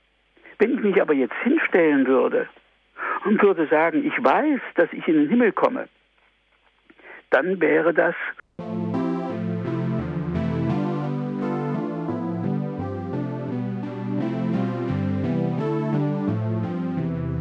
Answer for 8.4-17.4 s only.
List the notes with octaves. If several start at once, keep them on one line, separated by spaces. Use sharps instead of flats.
A2 F3 A3
F3 C4 E4 G4
A2 F3 A3
C3 F3 A3 E4
E2 D3 F3
F2 C3 E3 A3 E4
D3 G3 B3 D4 F4
D3 G3 B3
D3 G3 B3 F4 A4
E3 A3 D4 F4
A2 F3 B3 E4
D3 G3 B3
G2 F3 C4 G4
C3 F3 A3 D4
B2 G3 B3
B2 G3 D4
C3 F3 A3 C4 E4
B2 G3 C4 F4
G2 D3 G3 C4
C3 E3 G3 B3
D3 A3 E4 A4
D3 G3 D4
A2 F3 A3
G2 F3 C4
E2 C3 E3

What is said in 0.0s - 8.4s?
Wenn ich mich aber jetzt hinstellen würde und würde sagen, ich weiß, dass ich in den Himmel komme, dann wäre das